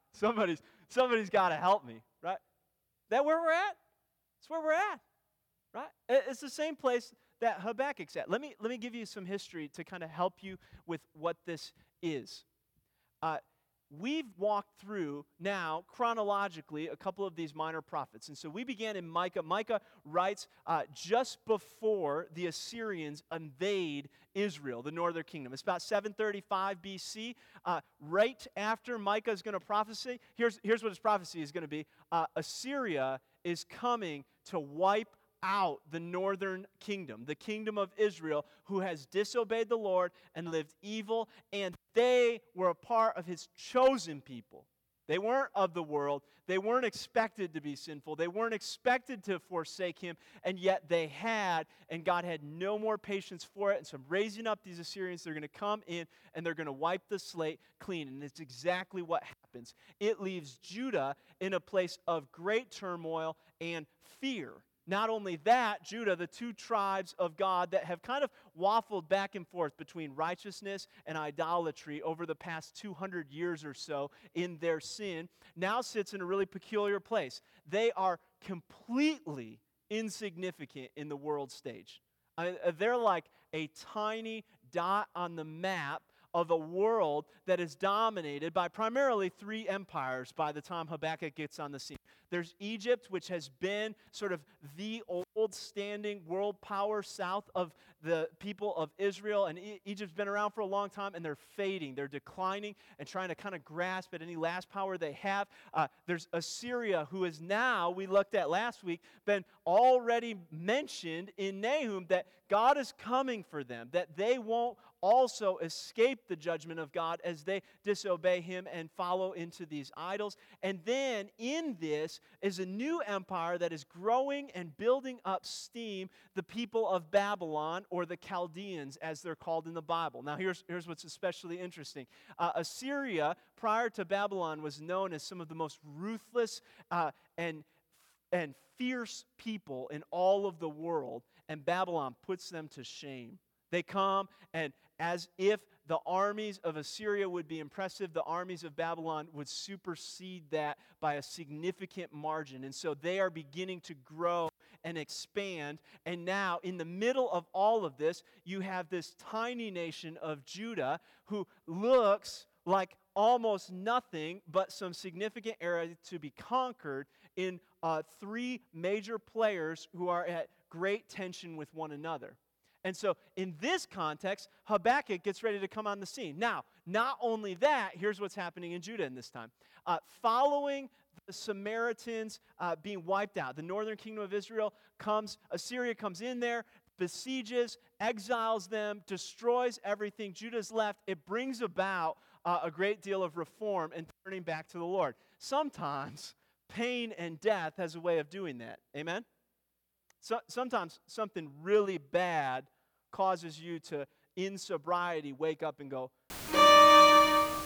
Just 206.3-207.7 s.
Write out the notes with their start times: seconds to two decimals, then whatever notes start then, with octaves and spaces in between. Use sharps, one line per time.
206.51 D#4 D5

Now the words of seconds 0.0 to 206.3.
Somebody's, somebody's got to help me, right? That where we're at? That's where we're at, right? It's the same place that Habakkuk's at. Let me, let me give you some history to kind of help you with what this is. Uh, we've walked through now chronologically a couple of these minor prophets. And so we began in Micah. Micah writes uh, just before the Assyrians invade Israel, the northern kingdom. It's about 735 BC. Uh, right after Micah is going to prophesy, here's, here's what his prophecy is going to be uh, Assyria is coming to wipe out the northern kingdom, the kingdom of Israel, who has disobeyed the Lord and lived evil, and they were a part of his chosen people. They weren't of the world. They weren't expected to be sinful. They weren't expected to forsake him, and yet they had, and God had no more patience for it. And so, raising up these Assyrians, they're going to come in and they're going to wipe the slate clean. And it's exactly what happens. It leaves Judah in a place of great turmoil and fear. Not only that, Judah, the two tribes of God that have kind of waffled back and forth between righteousness and idolatry over the past 200 years or so in their sin, now sits in a really peculiar place. They are completely insignificant in the world stage. Uh, they're like a tiny dot on the map of a world that is dominated by primarily three empires by the time Habakkuk gets on the scene. There's Egypt, which has been sort of the old standing world power south of the people of Israel. And e- Egypt's been around for a long time and they're fading, they're declining and trying to kind of grasp at any last power they have. Uh, there's Assyria, who is now, we looked at last week, been already mentioned in Nahum that God is coming for them, that they won't also escape the judgment of God as they disobey Him and follow into these idols. And then in this is a new empire that is growing and building up steam, the people of Babylon or the Chaldeans, as they're called in the Bible. Now, here's, here's what's especially interesting uh, Assyria, prior to Babylon, was known as some of the most ruthless uh, and and fierce people in all of the world, and Babylon puts them to shame. They come, and as if the armies of Assyria would be impressive, the armies of Babylon would supersede that by a significant margin. And so they are beginning to grow and expand. And now, in the middle of all of this, you have this tiny nation of Judah who looks like almost nothing but some significant area to be conquered in uh, three major players who are at great tension with one another. And so, in this context, Habakkuk gets ready to come on the scene. Now, not only that, here's what's happening in Judah in this time. Uh, following the Samaritans uh, being wiped out, the northern kingdom of Israel comes, Assyria comes in there, besieges, exiles them, destroys everything. Judah's left. It brings about uh, a great deal of reform and turning back to the Lord. Sometimes pain and death has a way of doing that. Amen? So, sometimes something really bad causes you to, in sobriety, wake up and go,